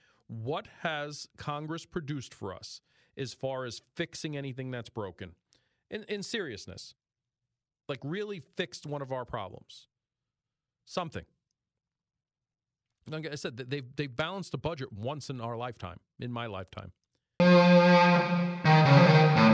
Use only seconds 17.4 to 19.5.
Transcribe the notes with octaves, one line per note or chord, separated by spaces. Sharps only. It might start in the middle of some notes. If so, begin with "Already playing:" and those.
Already playing: F3
D#3
C#3
F3
D#3
A2